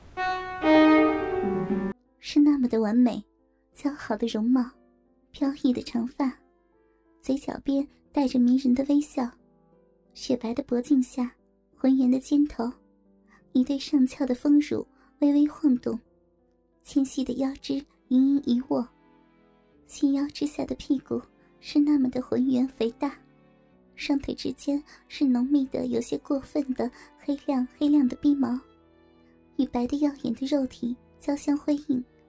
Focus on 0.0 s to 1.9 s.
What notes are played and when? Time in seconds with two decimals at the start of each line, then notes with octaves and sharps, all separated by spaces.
0.18 F#4
0.63 D#4 G4
0.75 G4
0.86 A4
0.98 G4
1.09 G4
1.20 F#4
1.32 F#4
1.43 G3
1.54 F#3
1.70 G3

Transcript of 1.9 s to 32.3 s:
是那么的完美，姣好的容貌，飘逸的长发。嘴角边带着迷人的微笑，雪白的脖颈下，浑圆的肩头，一对上翘的丰乳微微晃动，纤细的腰肢盈盈一握，细腰之下的屁股是那么的浑圆肥大，双腿之间是浓密的有些过分的黑亮黑亮的逼毛，与白的耀眼的肉体交相辉映，